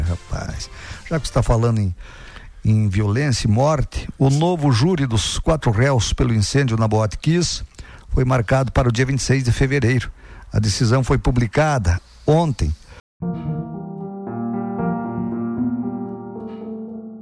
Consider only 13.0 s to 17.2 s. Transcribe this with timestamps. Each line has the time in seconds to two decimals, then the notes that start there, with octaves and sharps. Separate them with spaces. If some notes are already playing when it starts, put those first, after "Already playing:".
13.22 F3 A#3
13.34 E3
13.45 D#3 A#3
13.58 E3
13.74 G3
14.00 G3
14.27 A#2
14.53 G3
14.78 F3 A#3
15.05 A#2
15.18 F#3
15.32 A#2
15.57 A#2 B3
15.83 G3
16.09 G3
16.35 A3
16.61 A3
16.88 A3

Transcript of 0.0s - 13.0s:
rapaz. Já que você está falando em em violência e morte, o novo júri dos quatro réus pelo incêndio na Boate Kiss foi marcado para o dia 26 de fevereiro. A decisão foi publicada ontem.